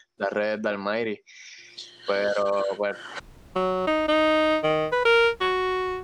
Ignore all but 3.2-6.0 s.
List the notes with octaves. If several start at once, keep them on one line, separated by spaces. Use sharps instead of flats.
F#3
D#4
D#4
D#3
B4
A#4
F#4